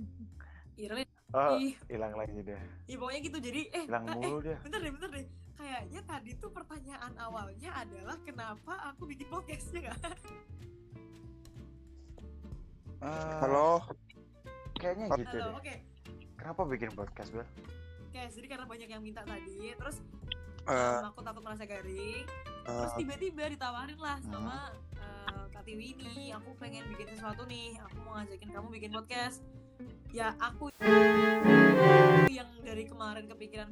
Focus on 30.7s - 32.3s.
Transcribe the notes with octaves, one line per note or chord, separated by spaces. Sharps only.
A3 G#4
D#3 F#3 A3 C#4 G#4
D3 E3 F#4 G4 C5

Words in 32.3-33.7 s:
yang dari kemarin kepikiran